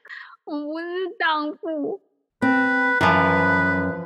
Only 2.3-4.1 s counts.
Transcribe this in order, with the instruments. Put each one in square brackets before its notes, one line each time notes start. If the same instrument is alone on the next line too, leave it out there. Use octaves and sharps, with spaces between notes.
[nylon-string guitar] C4 [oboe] B4
[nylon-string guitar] F#2 [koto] E3 F3 [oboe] B4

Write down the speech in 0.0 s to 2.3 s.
我不是荡妇，